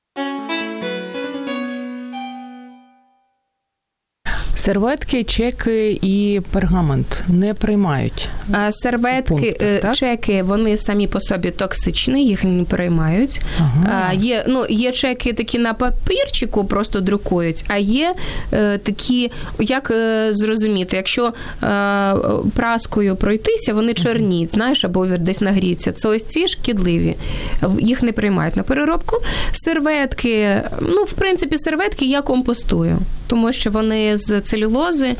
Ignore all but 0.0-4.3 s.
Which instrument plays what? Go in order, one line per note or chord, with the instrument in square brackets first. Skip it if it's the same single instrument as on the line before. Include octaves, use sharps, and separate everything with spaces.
[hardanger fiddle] C#4 [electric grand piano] F#4
[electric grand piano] A3
[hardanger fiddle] E4
[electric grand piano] A3
[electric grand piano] F#3 [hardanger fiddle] B4
[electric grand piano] C#4 [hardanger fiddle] B4
[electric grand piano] D4
C#4
[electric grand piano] B3 [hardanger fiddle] C#5
[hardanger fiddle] G5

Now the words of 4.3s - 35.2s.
Серветки, чеки і пергамент не приймають. Серветки. Так? чеки вони самі по собі токсичні, їх не приймають. Ага. Є ну, є чеки такі на папірчику, просто друкують, а є е, такі, як е, зрозуміти, якщо е, праскою пройтися, вони чорніють, знаєш, або десь нагріються. Це ось ці шкідливі, їх не приймають на переробку. Серветки, ну, в принципі, серветки я компостую, тому що вони з целюлози.